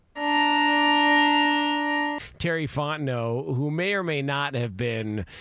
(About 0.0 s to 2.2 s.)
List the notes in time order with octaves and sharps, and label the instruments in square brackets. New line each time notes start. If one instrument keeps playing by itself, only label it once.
[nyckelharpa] D4 A#5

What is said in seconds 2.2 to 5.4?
Terry Fontenot, who may or may not have been